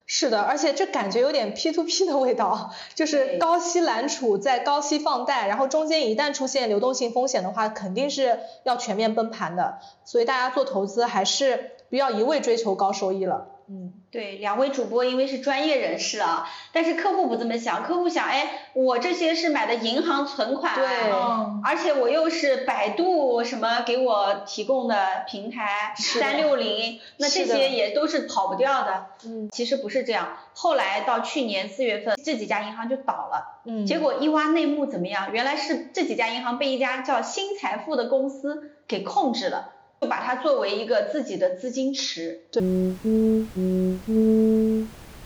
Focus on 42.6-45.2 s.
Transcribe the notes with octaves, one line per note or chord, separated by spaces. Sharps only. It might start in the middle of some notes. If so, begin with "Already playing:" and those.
Already playing: F#3
A3
F#3
A3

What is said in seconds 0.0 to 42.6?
是的，而且这感觉有点 P to P 的味道，就是高息揽储在高息放贷，然后中间一旦出现流动性风险的话，肯定是要全面崩盘的，所以大家做投资还是不要一味追求高收益了。嗯，对，两位主播因为是专业人士啊，但是客户不这么想，客户想，哎，我这些是买的银行存款，对，而且我又是百度什么给我提供的平台，三六零，那这些也都是跑不掉的。嗯，其实不是这样，后来到去年四月份，这几家银行就倒了。嗯，结果一挖内幕怎么样？原来是这几家银行被一家叫新财富的公司给控制了。就把它作为一个自己的资金池